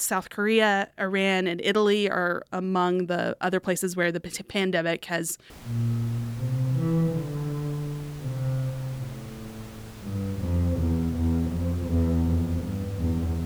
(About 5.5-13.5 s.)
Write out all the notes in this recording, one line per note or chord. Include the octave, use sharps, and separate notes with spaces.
A#2
C3
E3
D3
C3
A2
G2
F2
E2
E2
F2
E2
F2
G2
E2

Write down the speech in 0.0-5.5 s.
South Korea, Iran, and Italy are among the other places where the p- pandemic has